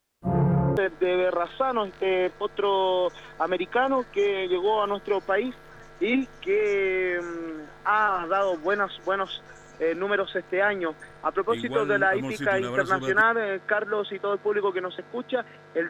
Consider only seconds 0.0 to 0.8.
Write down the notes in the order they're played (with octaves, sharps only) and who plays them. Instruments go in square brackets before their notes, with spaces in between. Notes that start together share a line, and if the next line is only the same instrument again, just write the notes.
[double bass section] D2 C#3 F3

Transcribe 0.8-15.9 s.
eh, de Berrazano, este potro americano que llegó a nuestro país y que mm, ha dado buenos, buenos eh, números este año. A propósito Igual, de la hípica internacional, eh, Carlos y todo el público que nos escucha, el